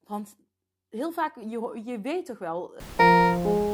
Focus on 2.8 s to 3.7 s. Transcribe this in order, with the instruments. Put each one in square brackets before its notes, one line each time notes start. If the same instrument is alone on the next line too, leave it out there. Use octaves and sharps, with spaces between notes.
[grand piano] F3 [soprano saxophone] A#4
[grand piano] G#3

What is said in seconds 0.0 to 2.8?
Want heel vaak, je, je weet toch wel,